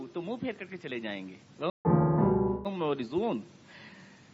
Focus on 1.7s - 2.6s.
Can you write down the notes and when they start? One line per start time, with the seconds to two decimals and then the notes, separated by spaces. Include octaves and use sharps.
1.85 F1 D#2 C#3 F3 A3
2.18 C#2 B2 G3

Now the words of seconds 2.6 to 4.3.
رزون